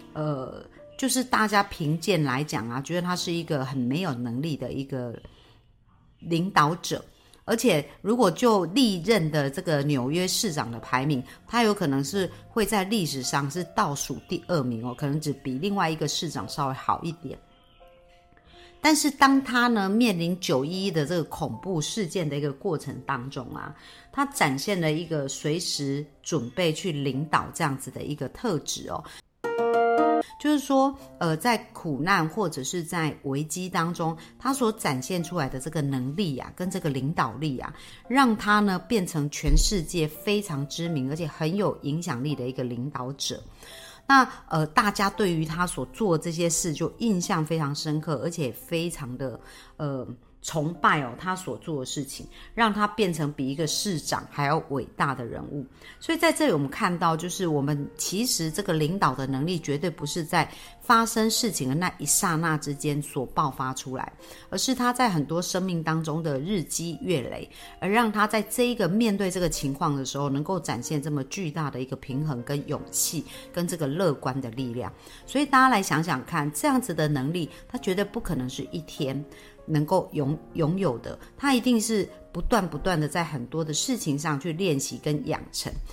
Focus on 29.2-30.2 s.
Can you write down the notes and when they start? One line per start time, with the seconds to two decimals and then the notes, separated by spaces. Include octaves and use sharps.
29.44 A#4
29.58 A#3
29.73 F5
29.98 D#4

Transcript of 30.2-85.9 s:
就是说，呃，在苦难或者是在危机当中，他所展现出来的这个能力啊，跟这个领导力啊，让他呢变成全世界非常知名而且很有影响力的一个领导者。那呃，大家对于他所做这些事就印象非常深刻，而且非常的呃崇拜哦。他所做的事情，让他变成比一个市长还要伟大的人物。所以在这里，我们看到，就是我们其实这个领导的能力，绝对不是在。发生事情的那一刹那之间所爆发出来，而是他在很多生命当中的日积月累，而让他在这一个面对这个情况的时候，能够展现这么巨大的一个平衡跟勇气，跟这个乐观的力量。所以大家来想想看，这样子的能力，他绝对不可能是一天。能够拥拥有的，他一定是不断不断的在很多的事情上去练习跟养成，